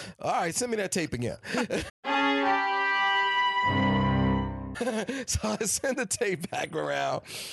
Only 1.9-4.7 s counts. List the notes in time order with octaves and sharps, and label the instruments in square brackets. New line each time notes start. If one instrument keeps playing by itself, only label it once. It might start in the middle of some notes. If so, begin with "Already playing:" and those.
[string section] C#4 G#4 A5
[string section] G4 [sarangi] B5
[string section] C2 G2 C3